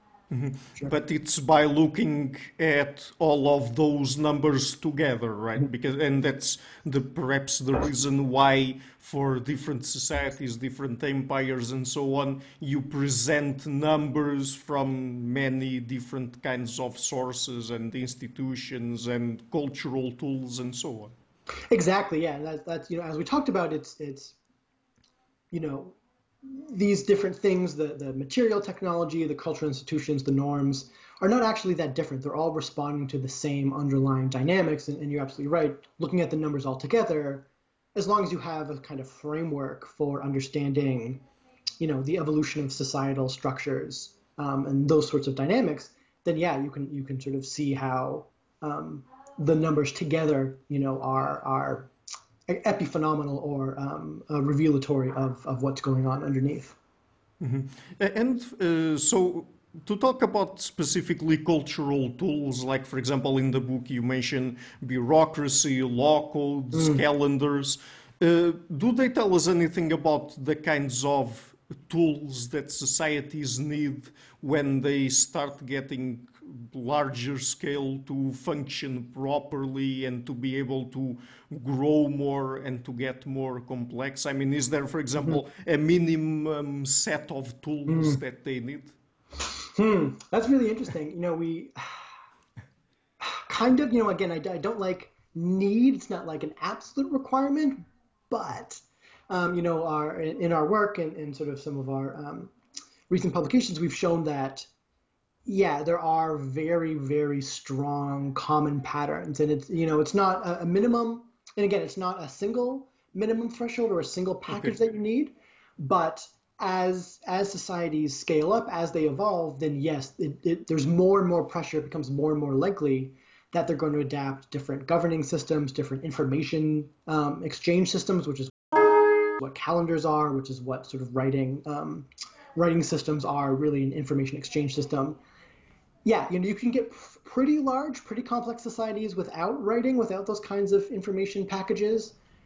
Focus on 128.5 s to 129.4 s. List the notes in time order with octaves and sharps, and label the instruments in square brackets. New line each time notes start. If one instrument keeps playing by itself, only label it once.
[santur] D#4 G#4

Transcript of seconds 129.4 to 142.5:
what calendars are, which is what sort of writing um, writing systems are. Really, an information exchange system yeah, you know, you can get pretty large, pretty complex societies without writing, without those kinds of information packages,